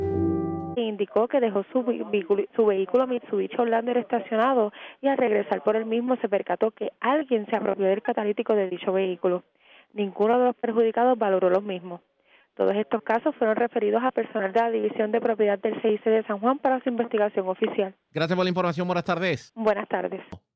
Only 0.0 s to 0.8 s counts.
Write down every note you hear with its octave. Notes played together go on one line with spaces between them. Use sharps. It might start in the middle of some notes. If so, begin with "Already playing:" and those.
Already playing: F#2 E3 G4
F#2 E3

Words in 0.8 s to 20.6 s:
indicó que dejó su, vehículo, su vehículo Mitsubishi Outlander estacionado y al regresar por el mismo se percató que alguien se apropió del catalítico de dicho vehículo. Ninguno de los perjudicados valoró los mismos. Todos estos casos fueron referidos a personal de la División de Propiedad del CIC de San Juan para su investigación oficial. Gracias por la información. Buenas tardes. Buenas tardes.